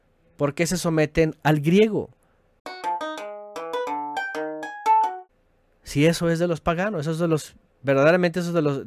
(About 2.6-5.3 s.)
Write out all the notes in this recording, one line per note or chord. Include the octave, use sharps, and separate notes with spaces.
F#4
F3
D#4
G#3
E3
B4
D3
G5
D#3
G#5
A4
F#4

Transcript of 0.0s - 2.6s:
¿Por qué se someten al griego?